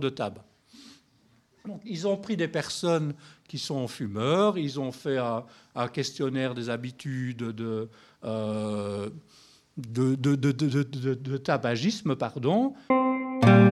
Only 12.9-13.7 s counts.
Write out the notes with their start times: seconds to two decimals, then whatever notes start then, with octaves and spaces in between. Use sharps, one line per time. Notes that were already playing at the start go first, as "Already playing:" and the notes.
Already playing: C4
13.42 A#2 G3